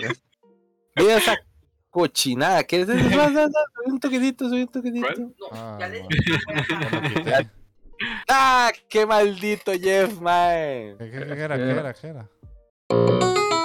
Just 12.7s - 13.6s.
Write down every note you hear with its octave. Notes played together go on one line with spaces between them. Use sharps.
A#1
B1
F#4
G#4
E4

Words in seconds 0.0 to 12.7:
Mira esa cochinada. ¿Qué es eso? Subí un toquecito, subí un toquecito. ¿Cuál? Ah, ya le. ¡Ah! ¡Qué maldito Jeff, man! ¿Qué, qué- qué era? ¿Qué era? ¿Qué era?